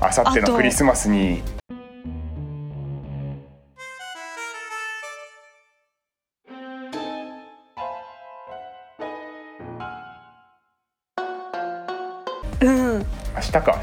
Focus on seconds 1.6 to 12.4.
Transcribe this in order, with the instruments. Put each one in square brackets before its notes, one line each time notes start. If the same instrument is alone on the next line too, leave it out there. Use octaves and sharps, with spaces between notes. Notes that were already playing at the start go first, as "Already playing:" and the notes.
[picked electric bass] B3
D#2
D3
C#2
C#2
[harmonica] C5
F#5
E4
A#4
A4
A4
D5
[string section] C4
[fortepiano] D#4 A4 [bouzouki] D#5 G#5 A5
[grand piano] C5 E5 F5 G#5 A5 B5
C5 E5 F#5
D#4 A4 B4 D#5 G#5
D#1 F2
F#5 G#5 C6 E6 F6
[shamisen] F#4
F3
F#4
C5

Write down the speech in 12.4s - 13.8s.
うん。明日か。